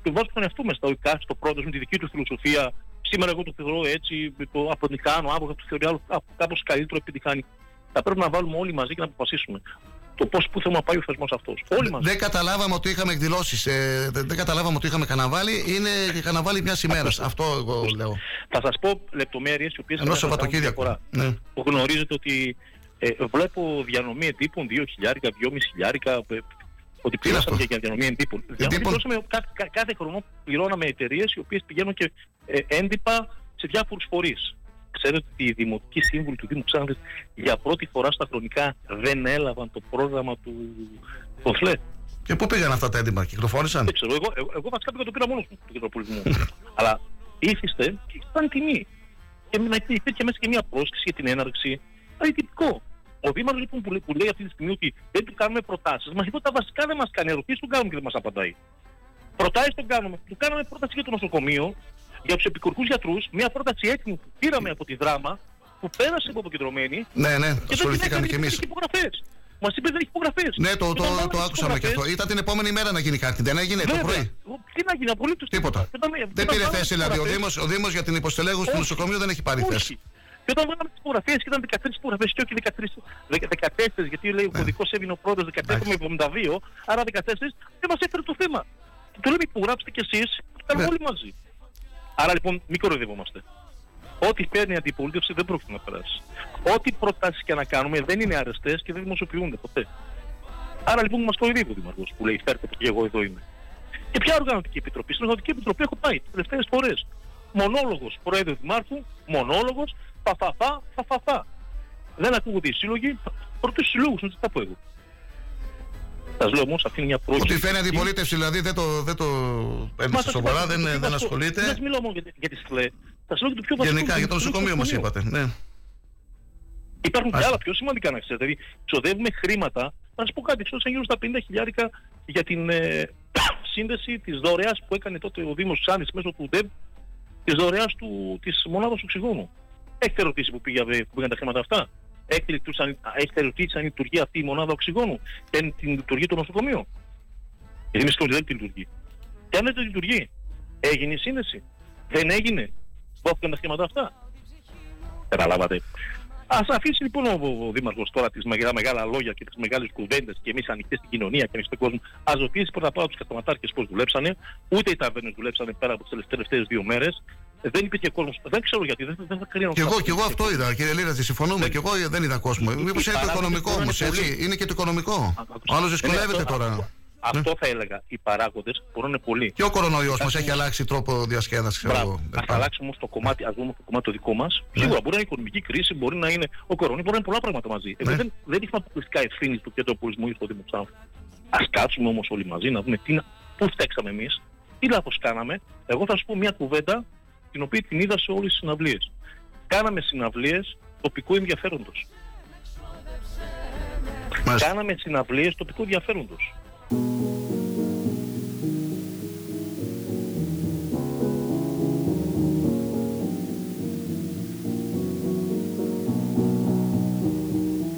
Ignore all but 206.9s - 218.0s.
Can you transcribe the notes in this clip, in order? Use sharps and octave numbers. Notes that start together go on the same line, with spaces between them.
B2 G#3 B3
B2 G#3 B3
G#2 F#3 A#3
G#2 F#3 A#3
B1 B2 G#3
B1 B2 G#3
G#1 G#2 D#3 F#3
G#1 G#2 D#3 F#3
G#2 E3 G#3
G#2 E3 G#3
B1 A#2 A#3 C#4 F#4
B1 A#2 A#3 C#4 F#4
E1 E2 D#3
E1 E2 D#3
C#2 C#3 G#3 B3
C#2 C#3 G#3 B3
C#2 C#3 E3
C#2 C#3 E3
E1 D#2 D#3 F#3
E1 D#2 D#3 F#3
A#2 A#3 C#4 G#4
A#2 A#3 C#4 G#4
A#1 G#2 F#3 B3
A#1 G#2 F#3 B3
G#1 F#2 E3 A#3
G#1 F#2 E3 A#3
A#1 A#2 A#3 E4
A#1 A#2 A#3 E4
F#1 F#2 E3 B3 F#4
F#1 F#2 E3 B3 F#4
G#2 F#3 A#3
G#2 F#3 A#3
B1 B2 F#3 A#3
B1 B2 F#3 A#3
B1 B2 F#3
B1 B2 F#3
D#2 D#3 F#3
D#2 D#3 F#3
E3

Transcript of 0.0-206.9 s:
και βάζουμε τον εαυτό μες στα οικά, στο πρώτο, με τη δική του φιλοσοφία. Σήμερα εγώ το θεωρώ έτσι, το αποτυχάνω, αύριο το θεωρώ κάπως καλύτερο επιτυχάνει. Θα πρέπει να βάλουμε όλοι μαζί και να αποφασίσουμε το πώς που θέλουμε να πάει ο θεσμός αυτός. Όλοι μαζί. Δεν καταλάβαμε ότι είχαμε εκδηλώσεις. Ε, δεν, δεν καταλάβαμε ότι είχαμε καναβάλι. Είναι καναβάλι μιας ημέρας. Αυτό εγώ λέω. Θα σας πω λεπτομέρειες οι οποίες Ενός Σαββατοκύριακο. Ναι. Που γνωρίζετε ότι ε, βλέπω διανομή εντύπων 2 χιλιάρικα, 2,5 χιλιάρικα. Ε, ότι πληρώσαμε και για διανομή εντύπων. Διανομή πληρώσαμε, κάθε, κα- κάθε χρόνο πληρώναμε εταιρείες οι οποίες πηγαίνουν και ε, έντυπα σε διάφορους φορείς. Ξέρετε ότι οι δημοτικοί σύμβουλοι του Δήμου Ξάνθης για πρώτη φορά στα χρονικά δεν έλαβαν το πρόγραμμα του ΚΟΦΛΕ. Και πού πήγαν αυτά τα έντυπα, κυκλοφόρησαν; Δεν ξέρω, εγώ, εγώ, εγώ βασικά πήγα το πήρα μόνος του κεντροπολισμού. Αλλά ήθιστε και ήταν τιμή. Και να υπήρχε μέσα και μια πρόσκληση για την έναρξη. Δηλαδή τυπικό. Ο Δήμαρχος λοιπόν που, λέ- που λέει αυτή τη στιγμή ότι δεν του κάνουμε προτάσεις, μας είπε ότι τα βασικά δεν μας κάνει, ερωτήσεις του κάνουμε και δεν μας απαντάει. Προτάσεις τον κάνουμε. Του κάναμε πρόταση για το νοσοκομείο, για τους επικουρικούς γιατρούς, μια πρόταση έτοιμη που πήραμε από τη δράμα, που πέρασε από αποκεντρωμένη Ναι, ναι, και δεν την ασχοληθήκαμε έκανε κι γιατί εμείς. δεν έχει υπογραφές. Μας είπε δεν έχει υπογραφές. Ναι, το, το, Όταν βάλαμε το τις άκουσαμε και υπογραφές, αυτό. Ήταν την επόμενη μέρα να γίνει κάτι. Δεν έγινε το Βέβαια. πρωί. Τι να γίνει, απολύτως Τίποτα. Και όταν- Δεν όταν πήρε βάλαμε θέση τις δηλαδή. Ο υπογραφές- Δήμος, ο Δήμος για την υποστελέχωση του Όχι. νοσοκομείου δεν έχει πάρει Όχι. θέση. Και όταν βάλαμε τις υπογραφές και ήταν 13 υπογραφές και όχι 13, 14, γιατί λέει ο Ναι. κωδικός έβγαινε ο πρώτος 14 με 72, άρα 14, δεν μας έφερε το θέμα. Και το λέμε υπογράψτε κι εσείς, το Ναι. κάνουμε όλοι μαζί. Άρα λοιπόν μην κοροϊδευόμαστε. Ό,τι παίρνει η αντιπολίτευση δεν πρόκειται να περάσει. Ό,τι προτάσεις και να κάνουμε δεν είναι αρεστές και δεν δημοσιοποιούνται ποτέ. Άρα λοιπόν μας κοροϊδεύει ο Δήμαρχος που λέει φέρτε το και εγώ εδώ είμαι. Και ποια οργανωτική επιτροπή; Στην οργανωτική επιτροπή έχω πάει τις τελευταίες φορές. Μονόλογος Προέδρου Δημάρχου, μονόλογος, φαφαφά, φαφαφά. Δεν ακούγονται οι σύλλογοι, πρώτου συλλόγου, δεν τα πω εγώ. Θα λέω όμως, αυτή είναι μια πρόκληση. Ότι φαίνει αντιπολίτευση δηλαδή δεν το, δεν το παίρνει Μα στα σας σοβαρά, είπα, δεν, τι δεν θα σου- ασχολείται. Δεν σας μιλάω μόνο για, τη- για τη ΣΚΛΕ. Θα σας λέω και το πιο βασικό. Γενικά για το νοσοκομείο μας είπατε. Ναι. Υπάρχουν και άλλα πιο σημαντικά να ξέρετε. Δηλαδή, ξοδεύουμε χρήματα. Να σας πω κάτι, ξόδευσαν γύρω στα 50 χιλιάρικα για την ε, σύνδεση της δωρεάς που έκανε τότε ο Δήμος Ξάνη μέσω του ΔΕΒ της δωρεάς της μονάδας οξυγόνου. Έχετε ρωτήσει που, πήγα, που πήγαν τα χρήματα αυτά; Έχετε, λειτουργήσει αν- έχετε ρωτήσει αν λειτουργεί αυτή η μονάδα οξυγόνου. Δεν την λειτουργεί το νοσοκομείο. Γιατί εμεί δεν τη λειτουργεί. Και αν δεν τη λειτουργεί, έγινε η σύνδεση. Δεν έγινε. Δόθηκαν τα χρήματα αυτά. Καταλάβατε. Α αφήσει λοιπόν ο, ο, ο Δήμαρχος τώρα τις μεγάλα, μεγάλα λόγια και τις μεγάλες κουβέντες και εμείς ανοιχτές στην κοινωνία και ανοιχτό κόσμο. Α ρωτήσει πρώτα απ' όλα τους καταματάρχες πώς δουλέψανε. Ούτε οι ταβέρνες δουλέψανε πέρα από τις τελευταίες δύο μέρες. Δεν υπήρχε κόσμος. Δεν ξέρω γιατί. Δεν, δεν θα κρίνω. Και εγώ, και εγώ αυτό είδα, κύριε Λίρα, συμφωνούμε. Και εγώ δεν είδα κόσμο. Μήπως είναι το παράδειγμα οικονομικό είναι όμω, πολύ. έτσι; Είναι και το οικονομικό. Ο άλλος δυσκολεύεται αυτό- τώρα. Αυτό θα έλεγα. Οι παράγοντες μπορούν να είναι πολλοί. Και ο κορονοϊός μας Κοιτάξτε, έχει αλλάξει τρόπο διασκέδασης. Μπράβο. Α αλλάξει όμως το κομμάτι, ας δούμε το κομμάτι το δικό μας. Σίγουρα μπορεί να είναι η οικονομική κρίση, μπορεί να είναι ο κορονοϊός, μπορεί να είναι πολλά πράγματα μαζί. Εγώ δεν, δεν έχουμε αποκλειστικά ευθύνη του κέντρου πολιτισμού ή στο Δήμο Ξάνθου. Α κάτσουμε όμως όλοι μαζί να δούμε τι, να- πού φταίξαμε εμείς, τι λάθος κάναμε. Εγώ θα σου πω μια κουβέντα την οποία την είδα σε όλες τις συναυλίες. Κάναμε συναυλίες τοπικού ενδιαφέροντος. Κάναμε συναυλίες τοπικού ενδιαφέροντος.